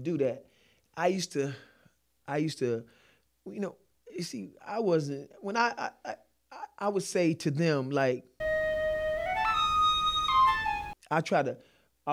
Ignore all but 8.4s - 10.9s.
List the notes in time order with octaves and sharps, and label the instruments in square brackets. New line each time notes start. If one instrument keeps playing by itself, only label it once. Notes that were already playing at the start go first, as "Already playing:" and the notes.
Already playing: [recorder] D#5
E5
F#5
A5
E6
D#6
C6
A5
G#5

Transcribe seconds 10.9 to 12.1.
I try to, I